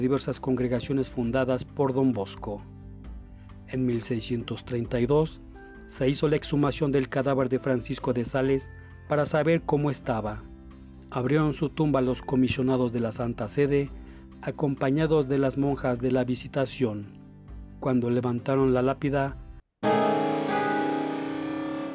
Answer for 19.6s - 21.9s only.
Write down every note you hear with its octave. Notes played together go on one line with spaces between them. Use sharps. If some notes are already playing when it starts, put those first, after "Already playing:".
D#3 A3 C#4 D#4 G#4
G4 G#4 B4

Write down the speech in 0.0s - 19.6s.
diversas congregaciones fundadas por don Bosco. En 1632 se hizo la exhumación del cadáver de Francisco de Sales para saber cómo estaba. Abrieron su tumba los comisionados de la Santa Sede, acompañados de las monjas de la Visitación. Cuando levantaron la lápida,